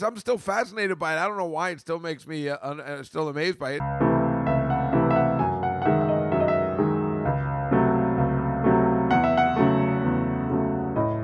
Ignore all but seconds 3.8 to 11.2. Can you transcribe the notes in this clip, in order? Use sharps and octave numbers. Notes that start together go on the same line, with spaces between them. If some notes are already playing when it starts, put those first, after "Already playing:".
Already playing: C#2
C3 E3 A3
C#2 E5
F#5
C3 E3 A3 E5
E5
F#5
F#2 G#5
F#5
F#5
D#3 G#3 E5
E5
D#5
F#2 E5
D#5
E5
D#3 G#3
C#2
C3 F#3 A3
C#2
C3 F#3 A3
E2 F#5
E5
F#5
C#3 F#3 A3
E2
C#3 F#3 A3
A2 D#5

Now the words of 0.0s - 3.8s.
I'm still fascinated by it. I don't know why it still makes me uh, un- uh, still amazed by it.